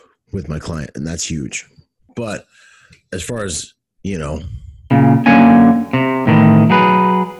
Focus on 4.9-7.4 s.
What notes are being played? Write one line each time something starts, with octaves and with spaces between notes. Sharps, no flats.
A#2 C#3
F#2 D3 A#3 C#4 G#5
C3
A2 D#3 E3
F#3 G#4 B4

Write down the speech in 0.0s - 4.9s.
with my client. And that's huge. But as far as, you know,